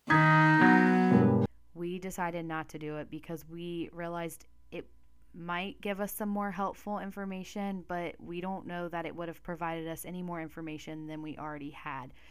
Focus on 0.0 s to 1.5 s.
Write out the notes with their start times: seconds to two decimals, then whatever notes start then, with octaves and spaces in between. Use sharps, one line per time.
0.10 D#3 D#4 D#6 G#6 B6
0.62 F#3 B3
1.11 E1 G2